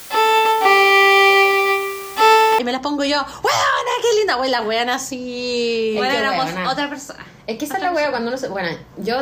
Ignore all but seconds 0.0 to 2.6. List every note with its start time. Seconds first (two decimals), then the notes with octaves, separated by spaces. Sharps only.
0.11 A4
0.63 G4
2.17 A4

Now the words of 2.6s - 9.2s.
Y me las pongo yo, ¡Weona, qué linda! Güey, la weona así. Bueno, éramos otra persona. Es que esa es la wea cuando uno se... Bueno, yo